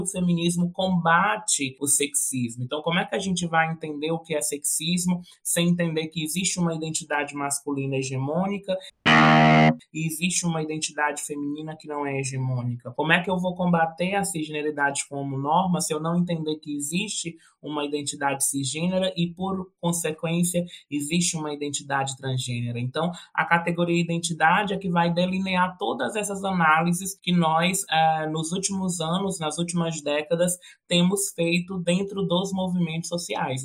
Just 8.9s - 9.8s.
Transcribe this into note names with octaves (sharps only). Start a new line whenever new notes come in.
D#2